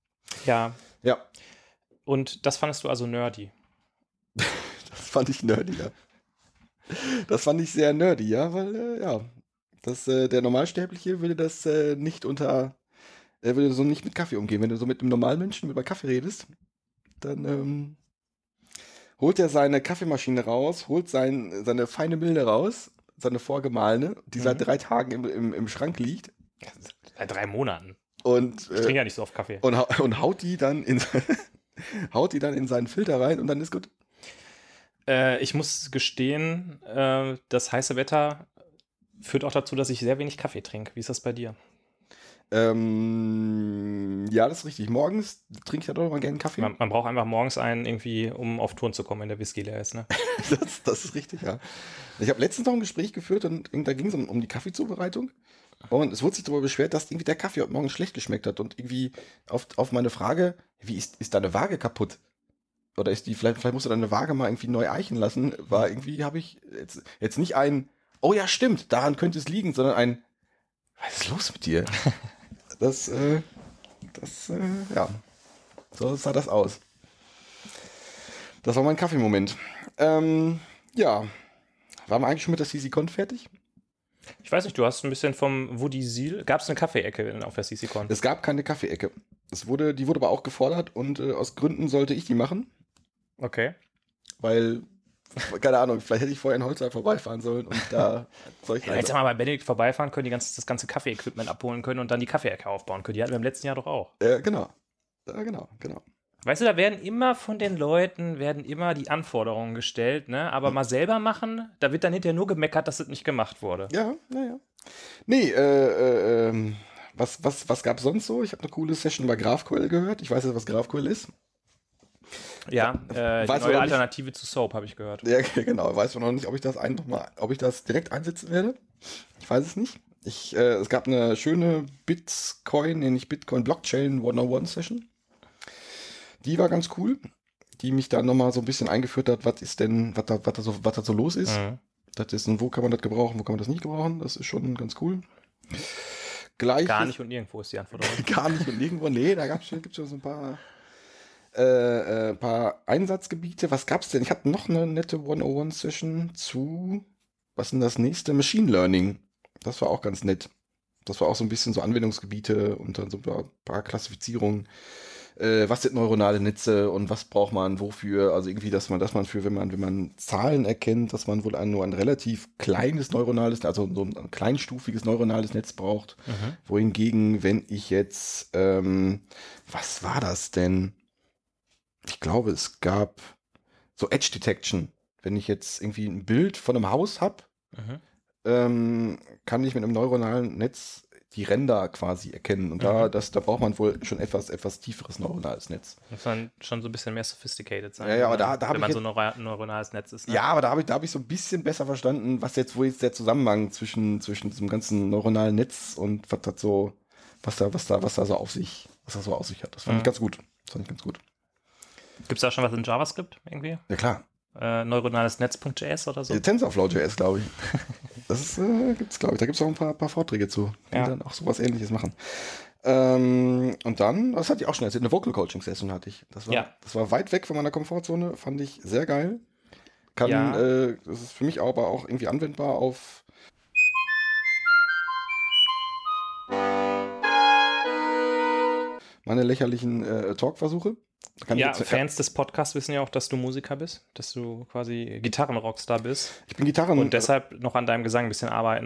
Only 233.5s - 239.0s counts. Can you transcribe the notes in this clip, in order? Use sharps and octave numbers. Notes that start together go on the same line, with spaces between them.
D#7
C6
A6
C7
F6
G6
C6
D7
F#7
C6
D#6
G2 B3
D4 A#4 C5 G#5
B3 D#4 A#4 B4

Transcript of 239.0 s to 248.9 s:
meine lächerlichen äh, Talkversuche. Kann Ja, jetzt- Fans des Podcasts wissen ja auch, dass du Musiker bist, dass du quasi Gitarrenrockstar bist Ich bin Gitarren und deshalb noch an deinem Gesang ein bisschen arbeiten